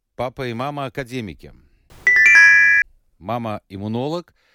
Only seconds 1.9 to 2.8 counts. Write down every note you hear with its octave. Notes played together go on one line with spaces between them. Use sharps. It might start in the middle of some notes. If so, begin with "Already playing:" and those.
B6
A6
D7
G#6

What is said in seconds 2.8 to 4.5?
Мама иммунолог,